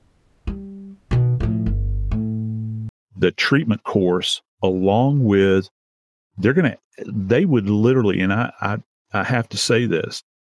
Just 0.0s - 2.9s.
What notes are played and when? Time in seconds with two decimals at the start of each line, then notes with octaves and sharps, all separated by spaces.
0.47 G3
1.11 B2 D#3
1.40 A2 F3
1.66 G1
2.11 A2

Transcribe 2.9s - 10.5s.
the treatment course along with they're going to they would literally and I, I i have to say this